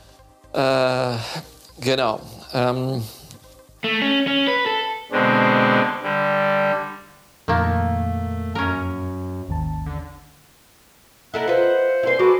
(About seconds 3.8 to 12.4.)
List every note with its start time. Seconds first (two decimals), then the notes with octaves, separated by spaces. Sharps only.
3.84 A3
4.02 C#4
4.27 C#4
4.47 B4
4.66 A4
5.12 B2 D3 G#3 C4 D4
6.03 D3 G3
7.48 F2 A#2 D#3 A3 A#3
8.55 F#2 C#4 A#4
9.48 G#1 D#2 A5
9.86 D3
11.34 E4 A4 A#4 D#5 E5 F#5
11.48 F4 B4 C5
12.03 C2 E4 B4 C6
12.19 G#3 F#4 A4 B4 D6